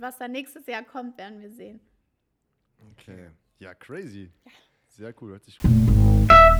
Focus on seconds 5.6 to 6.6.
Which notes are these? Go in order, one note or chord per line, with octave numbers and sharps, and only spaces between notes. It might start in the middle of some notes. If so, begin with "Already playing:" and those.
F1 A#2
G#1
D#1 E5